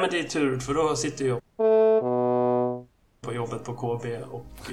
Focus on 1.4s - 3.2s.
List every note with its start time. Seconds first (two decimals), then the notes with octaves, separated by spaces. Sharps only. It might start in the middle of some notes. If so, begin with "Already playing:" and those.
1.60 A3
2.01 B2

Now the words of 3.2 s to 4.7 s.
på jobbet på KB och